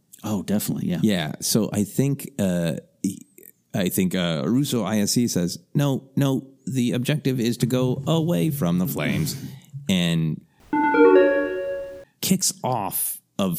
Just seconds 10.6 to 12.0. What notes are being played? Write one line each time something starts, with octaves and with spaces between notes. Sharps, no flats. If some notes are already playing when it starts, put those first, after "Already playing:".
D4
D4
A#4
F#4
C#5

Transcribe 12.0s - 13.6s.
kicks off of